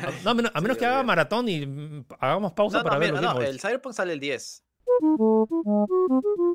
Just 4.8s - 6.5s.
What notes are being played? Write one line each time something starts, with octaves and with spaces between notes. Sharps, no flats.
B4
D#4
A3
E4
G#3
F#4
C4
G#4
F4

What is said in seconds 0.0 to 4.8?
No, a menos, a menos Sí, que haga olvídate. maratón y hagamos pausa No, para ver los Game no, Awards. el Cyberpunk sale el 10.